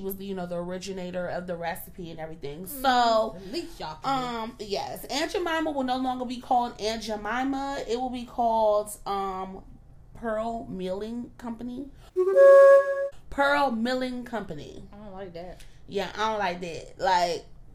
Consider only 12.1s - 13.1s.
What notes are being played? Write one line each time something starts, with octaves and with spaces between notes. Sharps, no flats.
F#4
G4
C#5